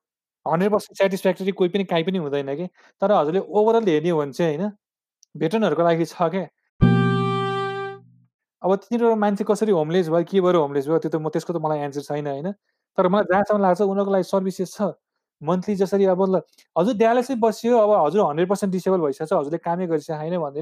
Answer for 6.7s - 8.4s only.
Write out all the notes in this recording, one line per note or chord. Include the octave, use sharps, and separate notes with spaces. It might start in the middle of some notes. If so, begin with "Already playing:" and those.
B2 F3 A#3 G4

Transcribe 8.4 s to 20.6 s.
अब तिनीहरू मान्छे कसरी होमलेस भयो के भएर होमलेस भयो त्यो त म त्यसको त मलाई एन्सर छैन होइन। तर मलाई जहाँसम्म लाग्छ उनीहरूको लागि सर्भिसेस छ। मन्थली जसरी अब ल हजुर ड्यालेसै बस्यो अब हजुर हन्ड्रेड पर्सेन्ट डिसेबल भइसकेको छ हजुरले कामै गरिसकेको छैन भने